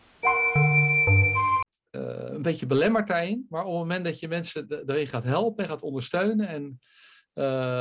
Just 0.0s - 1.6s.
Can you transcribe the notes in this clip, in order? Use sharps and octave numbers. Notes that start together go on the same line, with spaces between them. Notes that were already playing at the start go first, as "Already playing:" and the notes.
A#4 F#5 C6 D7
D3
G2
C6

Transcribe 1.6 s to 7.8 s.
een beetje belemmerd daarin. Maar op het moment dat je mensen erin gaat helpen en gaat ondersteunen en